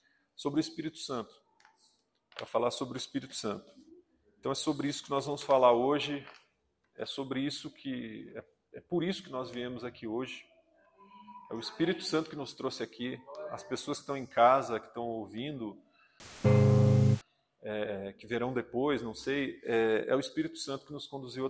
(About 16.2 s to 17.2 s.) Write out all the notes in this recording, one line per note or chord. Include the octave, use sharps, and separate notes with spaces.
G#2 C3 G#4 C5